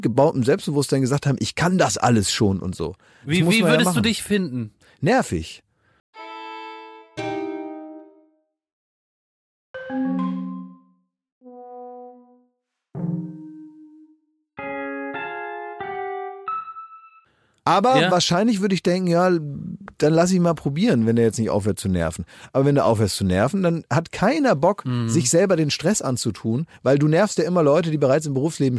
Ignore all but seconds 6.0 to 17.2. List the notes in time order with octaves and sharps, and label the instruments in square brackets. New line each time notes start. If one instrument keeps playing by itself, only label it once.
[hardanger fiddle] E4 A4
[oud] D#4 E4 G4
[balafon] C5
C4
F#3
C6
[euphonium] B3
[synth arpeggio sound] C3 D#3 F3 [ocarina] D#4
[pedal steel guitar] C#4 G#4
F4 G#4 A5
G4 F#5
E6